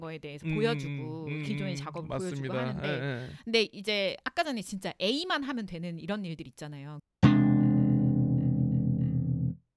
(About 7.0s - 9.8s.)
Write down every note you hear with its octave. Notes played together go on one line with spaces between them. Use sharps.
E1 C3 G#3 D4